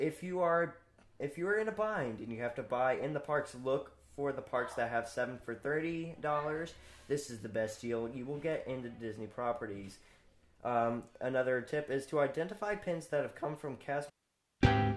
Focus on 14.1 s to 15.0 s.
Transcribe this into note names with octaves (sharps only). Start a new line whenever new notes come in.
D2 G#2 C4 G4 B4 G5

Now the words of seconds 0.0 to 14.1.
if you are if you are in a bind and you have to buy in the parks, look for the parks that have seven for thirty dollars. This is the best deal you will get into Disney properties. Um, another tip is to identify pins that have come from cast